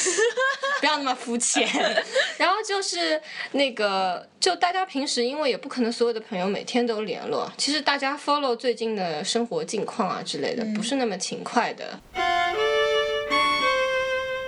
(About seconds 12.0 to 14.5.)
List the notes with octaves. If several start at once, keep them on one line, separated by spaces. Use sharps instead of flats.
F4 F#5
A4 D5
D4 C#6
C5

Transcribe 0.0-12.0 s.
不要那么肤浅。然后就是 那个，就大家平时因为也不可能所有的朋友每天都联络，其实大家 follow 最近的生活近况啊之类的，不是那么勤快的。